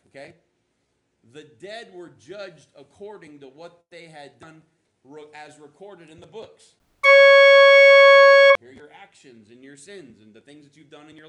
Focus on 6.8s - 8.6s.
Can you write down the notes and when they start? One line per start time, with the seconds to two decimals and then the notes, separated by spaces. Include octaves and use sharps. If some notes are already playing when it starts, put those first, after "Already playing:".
7.04 C#5 C#6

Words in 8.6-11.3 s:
Here are your actions and your sins and the things that you've done in your